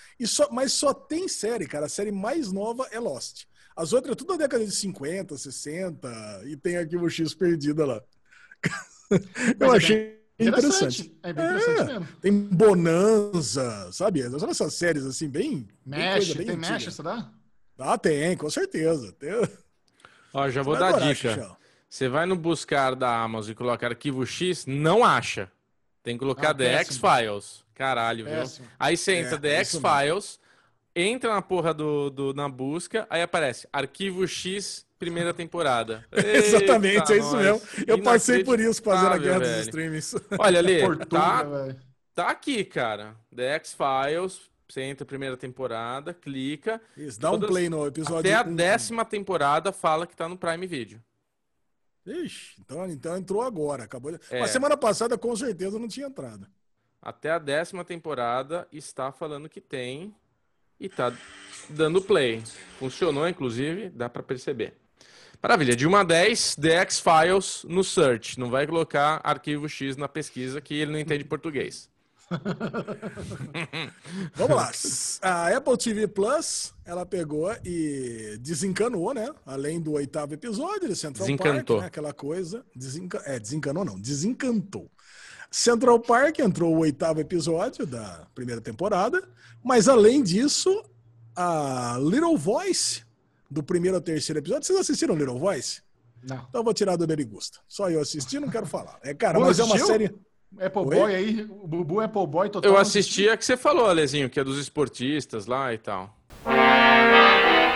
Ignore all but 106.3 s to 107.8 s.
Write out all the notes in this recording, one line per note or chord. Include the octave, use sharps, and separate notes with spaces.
C3 A#3
D#3 G3 G#3
C3 E3 B3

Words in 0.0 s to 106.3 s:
e só, mas só tem série, cara. A série mais nova é Lost. As outras é tudo da década de 50, 60, e tem aqui o X perdida lá. Eu é achei interessante. É bem interessante é, mesmo. Tem Bonanza, sabe? Essas séries assim, bem. Mexe, bem tem Mexe, você dá? Ah, tem, com certeza. Tem... Ó, já vou dar a dica. Você vai no buscar da Amazon e coloca arquivo X, não acha. Tem que colocar ah, The X-Files. Caralho, péssimo. viu? Aí você entra é, The X-Files, entra na porra do, do, na busca, aí aparece arquivo X, primeira temporada. Exatamente, é isso mesmo. Eu passei por isso fazendo a guerra velho. dos streamings. Olha ali, tá, tá aqui, cara. The X-Files, você entra primeira temporada, clica. Isso, dá todas, um play no episódio. Até a décima temporada fala que tá no Prime Video. Ixi, então, então entrou agora. Acabou de... é. Mas semana passada com certeza não tinha entrado. Até a décima temporada está falando que tem e tá dando play. Funcionou, inclusive, dá para perceber. Maravilha. De 1 a 10, The X-Files no search. Não vai colocar arquivo X na pesquisa que ele não entende português. Vamos lá. A Apple TV Plus, ela pegou e desencanou, né? Além do oitavo episódio de Central Desencantou. Park, né? aquela coisa. Desenca... É, desencanou não, desencantou. Central Park entrou o oitavo episódio da primeira temporada, mas além disso, a Little Voice, do primeiro ao terceiro episódio, vocês assistiram Little Voice? Não. Então eu vou tirar do Derigusta. Só eu assisti, não quero falar. É, cara, Pô, mas é uma assistiu? série. Apple Oi? Boy aí, o Bubu Apple Boy total. Eu assisti a que você falou, Alezinho, que é dos esportistas lá e tal.